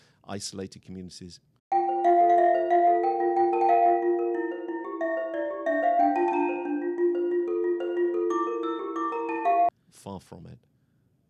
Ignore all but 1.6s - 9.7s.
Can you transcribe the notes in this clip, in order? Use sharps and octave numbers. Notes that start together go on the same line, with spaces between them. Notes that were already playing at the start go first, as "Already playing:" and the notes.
F4 G5
C5
F4 F5
A4
F5
F4 E5
C5
F4 F5
A4
A#4 G5
F4
F4 G5
A#4 A5
G5
A#4 F5
F4
F4
A#4
E4
C5
E4
G4
E4 E5
C5
E4 D5
G4
D4 E5
C5 F5
D4 G5
F4 A5
A5
D4 A#5
C5
D4
F4
F4
C5
F4
A4
F4
C5
F4
A4
E4 D6
A#4
E4 E6
G4
E4 D6
A#4 A#5
E4 A5
G4 F5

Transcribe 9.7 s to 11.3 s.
Far from it.